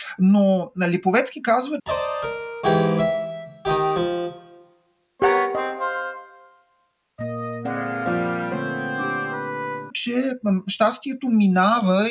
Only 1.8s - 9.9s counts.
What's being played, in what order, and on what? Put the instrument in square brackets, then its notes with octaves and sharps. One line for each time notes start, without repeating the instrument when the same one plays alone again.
[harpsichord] C5 D5 D#5 A5 A#5
A#4
G#2 E3 G4 G5
E5
D#3 D#4 G4
F3
[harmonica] B3 A#4 C#5 [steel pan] G4 F#5
[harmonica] C4 [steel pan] D#5
[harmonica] C5 F5
[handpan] A#2 A#3 [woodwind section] D#5
[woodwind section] E2 D3 G#3 [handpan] C4 D5 F#5 [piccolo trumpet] F5
[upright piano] F3 [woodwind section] G3 [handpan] A#3 F4
[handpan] D3 A3 C#5 [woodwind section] B3 C4 C5
[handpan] D4 G4 [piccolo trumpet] D6
[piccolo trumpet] B4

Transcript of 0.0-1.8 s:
Но Липовецки казва,